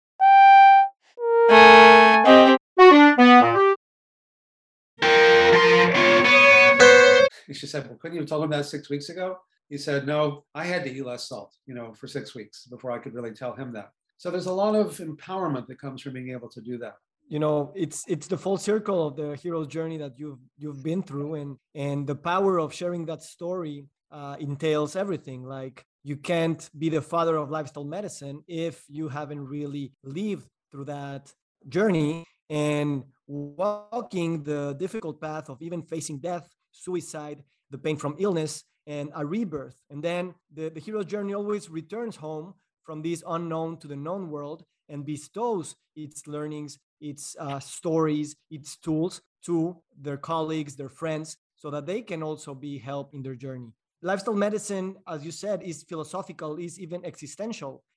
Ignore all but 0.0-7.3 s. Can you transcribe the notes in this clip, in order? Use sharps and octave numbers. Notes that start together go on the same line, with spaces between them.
G5
A#4
A3 G#5
C4 G4 D#5
F#4
D4
B3
A#2
G4
F4 A#4 G5
F3 C6
B3 F4 C#5
B3
B3 C5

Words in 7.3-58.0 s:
And she said, Well, couldn't you have told him that six weeks ago? He said, No, I had to eat less salt, you know, for six weeks before I could really tell him that. So there's a lot of empowerment that comes from being able to do that you know it's it's the full circle of the hero's journey that you've you've been through and and the power of sharing that story uh, entails everything. Like you can't be the father of lifestyle medicine if you haven't really lived through that journey. And walking the difficult path of even facing death suicide the pain from illness and a rebirth. And then the, the hero's journey always returns home from this unknown to the known world and bestows its learnings, its uh, stories, its tools to their colleagues, their friends, so that they can also be helped in their journey. Lifestyle medicine, as you said, is philosophical, is even existential.